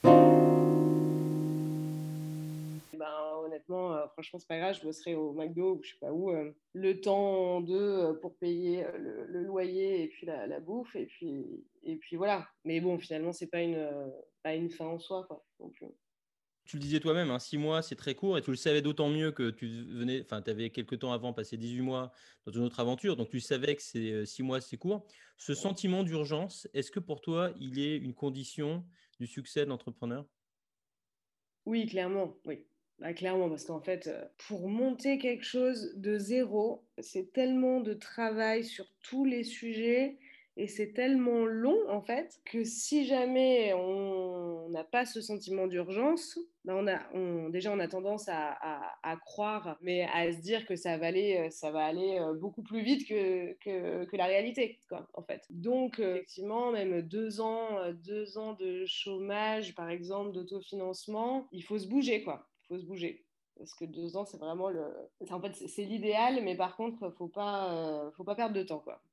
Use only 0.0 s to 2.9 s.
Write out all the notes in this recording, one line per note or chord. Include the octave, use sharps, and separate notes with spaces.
D#3 C4 D4 D#4 F4 F#4